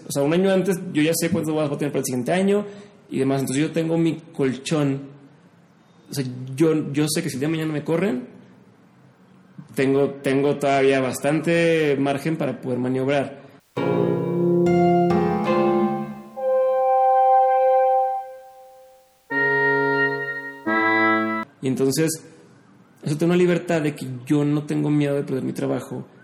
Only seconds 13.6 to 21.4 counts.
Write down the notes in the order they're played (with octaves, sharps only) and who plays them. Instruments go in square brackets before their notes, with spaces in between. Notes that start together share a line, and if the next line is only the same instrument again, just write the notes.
[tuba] A#1 [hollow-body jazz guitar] C#3 A#4 [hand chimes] B4
[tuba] F3
[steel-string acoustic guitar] F5
[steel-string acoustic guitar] G#3 A3 [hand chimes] B4 G5 D6
[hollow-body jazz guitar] D2 F4 C5 [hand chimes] G5
[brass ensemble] C5 G5
[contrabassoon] C#3 [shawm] A#4
[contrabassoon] A2 [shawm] E4